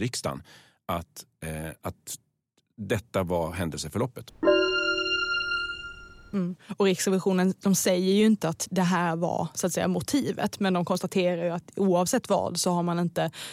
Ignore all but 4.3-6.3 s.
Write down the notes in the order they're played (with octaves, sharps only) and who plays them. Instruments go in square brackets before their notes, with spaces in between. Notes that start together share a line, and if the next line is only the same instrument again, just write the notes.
[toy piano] E4 F#4 D5 [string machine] F6